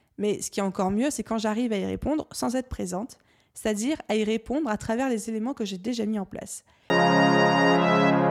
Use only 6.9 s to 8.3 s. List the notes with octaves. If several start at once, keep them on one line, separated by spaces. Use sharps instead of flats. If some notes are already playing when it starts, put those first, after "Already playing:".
Already playing: C#3 F3 G#3 A#5
E5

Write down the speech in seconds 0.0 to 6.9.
Mais ce qui est encore mieux, c'est quand j'arrive à y répondre sans être présente, c'est-à-dire à y répondre à travers les éléments que j'ai déjà mis en place.